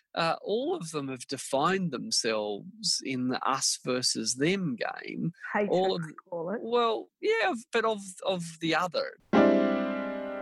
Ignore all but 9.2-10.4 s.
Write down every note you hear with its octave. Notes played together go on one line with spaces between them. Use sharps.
G3 G#3 C4 D4 E4 D5